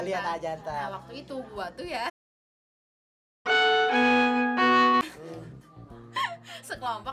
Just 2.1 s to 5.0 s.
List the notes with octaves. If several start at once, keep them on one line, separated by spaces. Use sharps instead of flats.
A4 F#5
B3 G#5
B3 F#4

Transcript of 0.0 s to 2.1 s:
Lihat ntar. aja ntar. nah waktu itu gua tuh ya